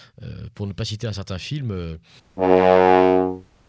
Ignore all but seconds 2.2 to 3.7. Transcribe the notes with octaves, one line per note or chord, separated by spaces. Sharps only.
F#2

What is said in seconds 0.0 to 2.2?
Euh, pour ne pas citer un certain film, euh,